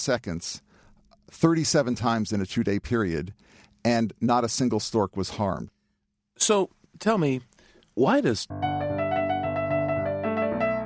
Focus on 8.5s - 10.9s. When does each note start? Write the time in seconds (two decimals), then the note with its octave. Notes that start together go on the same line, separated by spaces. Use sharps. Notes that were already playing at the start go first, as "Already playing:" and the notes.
Already playing: G1
8.62 D3 F#5
8.81 D5
8.89 G2
8.98 E5
9.11 F#5
9.16 G1 E5
9.29 F#5
9.43 G1 E5
9.56 E5
9.69 D3 E5
9.88 E5
9.96 G2
10.05 D5
10.23 A3 E5
10.37 E5
10.42 D5
10.52 B1
10.61 E5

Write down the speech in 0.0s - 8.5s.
seconds, 37 times in a two day period, and not a single stork was harmed. So tell me, why does